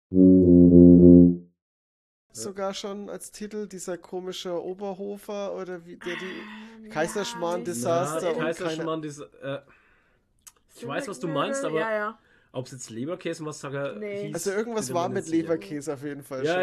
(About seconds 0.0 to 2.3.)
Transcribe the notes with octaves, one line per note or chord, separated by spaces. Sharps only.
F#2
F2
F2
F2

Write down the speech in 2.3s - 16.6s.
sogar schon als Titel dieser komische Oberhofer oder wie, der die Kaiserschmarrn-Desaster Ja, und keine, Kaiserschmarrn, diese, äh, ich weiß, was du meinst, aber Ja, ja. ob es jetzt Leberkäse-Massaker Nee. hieß, Also irgendwas war mit. Leberkäse auf jeden Fall Ja, schon.